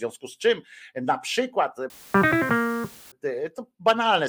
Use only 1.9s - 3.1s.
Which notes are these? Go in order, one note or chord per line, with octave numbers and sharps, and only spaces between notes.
G3
D#4
E4
C4
A#3